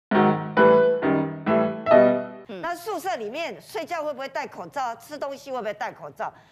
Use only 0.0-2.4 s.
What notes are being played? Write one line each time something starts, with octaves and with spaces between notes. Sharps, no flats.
G#2 D#3 F#3
A2 E3 G3 B4
F#2 D#3 G3
A2 E3 G3 E5
E5
B2 G3 D#5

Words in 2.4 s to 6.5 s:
那宿舍里面睡觉会不会戴口罩？吃东西会不会戴口罩？